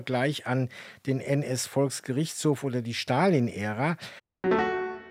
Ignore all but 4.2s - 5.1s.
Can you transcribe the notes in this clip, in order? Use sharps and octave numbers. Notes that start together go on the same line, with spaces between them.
F#3
A3
F#4